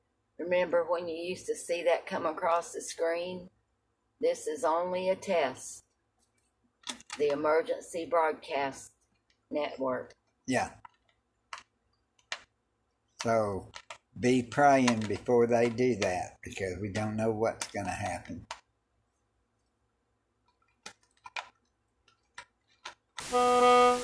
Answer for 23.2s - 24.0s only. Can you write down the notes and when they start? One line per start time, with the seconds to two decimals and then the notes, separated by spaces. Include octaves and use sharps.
23.33 B3
23.61 B3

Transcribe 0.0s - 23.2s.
Remember when you used to see that come across the screen? This is only a test. The Emergency Broadcast Network. Yeah. So be praying before they do that because we don't know what's going to happen.